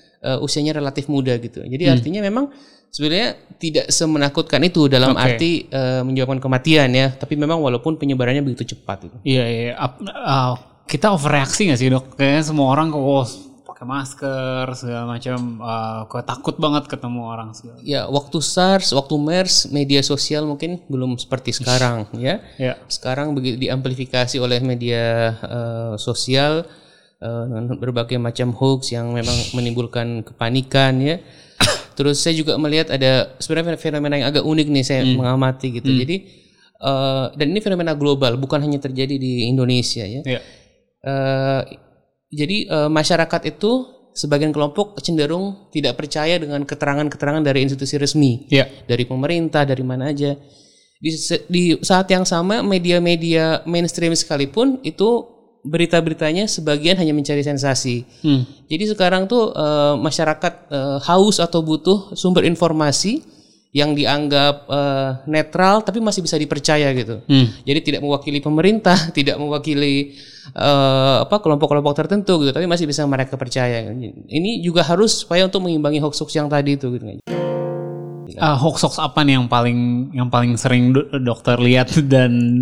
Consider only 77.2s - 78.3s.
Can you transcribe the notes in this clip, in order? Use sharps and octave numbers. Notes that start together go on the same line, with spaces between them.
D3 F3 A#3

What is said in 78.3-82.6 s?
Ah, hoax-hoax apa nih yang paling yang paling sering do- dokter lihat dan